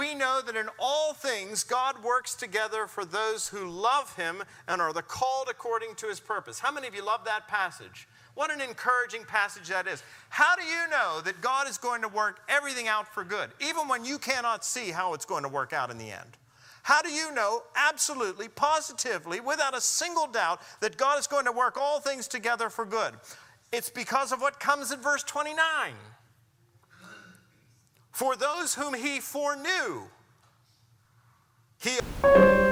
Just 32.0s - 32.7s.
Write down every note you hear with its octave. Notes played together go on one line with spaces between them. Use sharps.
C#5
G3 C5